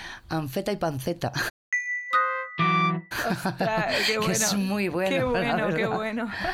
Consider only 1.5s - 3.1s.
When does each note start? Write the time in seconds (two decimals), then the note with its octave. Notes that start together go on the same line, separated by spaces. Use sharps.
1.73 B6
2.13 C5 D#6 F#6 A#6
2.59 E3 F#3 D6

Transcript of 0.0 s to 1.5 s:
anfeta y panceta.